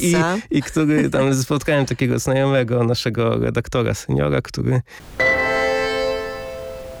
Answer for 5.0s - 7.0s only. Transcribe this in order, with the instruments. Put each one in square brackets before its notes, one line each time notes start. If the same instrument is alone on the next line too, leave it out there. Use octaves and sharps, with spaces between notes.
[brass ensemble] C4 A4 [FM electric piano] C5 E5 [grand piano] B6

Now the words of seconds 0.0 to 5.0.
i, I który tam spotkałem takiego znajomego naszego redaktora, seniora, który